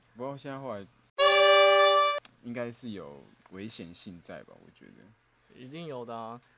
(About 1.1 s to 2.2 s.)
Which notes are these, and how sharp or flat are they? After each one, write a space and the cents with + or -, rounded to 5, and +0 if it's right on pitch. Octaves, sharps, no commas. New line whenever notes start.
G4 +25 D5 -10